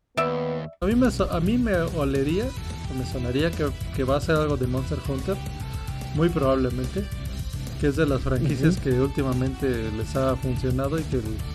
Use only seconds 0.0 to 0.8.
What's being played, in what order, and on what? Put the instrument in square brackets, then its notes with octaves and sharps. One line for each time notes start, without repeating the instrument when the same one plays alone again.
[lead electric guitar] D#2 [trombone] B3 [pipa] D5 E5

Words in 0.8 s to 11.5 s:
A mí me, a mí me olería, o me sonaría que, va a ser algo de Monster Hunter, muy probablemente, que es de las franquicias que últimamente les ha funcionado y que